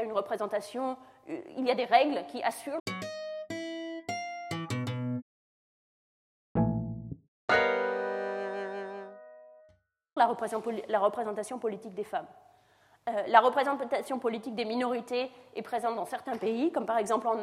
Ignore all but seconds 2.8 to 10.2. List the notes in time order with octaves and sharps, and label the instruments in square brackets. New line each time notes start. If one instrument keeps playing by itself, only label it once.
[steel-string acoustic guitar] F#3
D#5
E4
F5
E3
B2
B2
[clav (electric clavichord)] A#1 A2 E3 A3 G#5
[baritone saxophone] G3 [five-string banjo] B3 [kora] A#4 C#5 F5 [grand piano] D#5 F#6